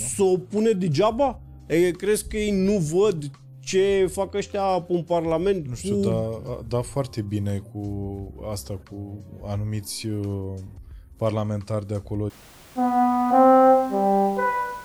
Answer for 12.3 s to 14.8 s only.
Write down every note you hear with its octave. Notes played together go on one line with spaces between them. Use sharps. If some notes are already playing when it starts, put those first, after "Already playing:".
B3
C4
G3
B4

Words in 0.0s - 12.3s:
nu? S-o pune degeaba? E, crezi că ei nu văd ce fac ăștia în Parlament? Nu știu, cu... da, da foarte bine cu asta, cu anumiți uh, parlamentari de acolo,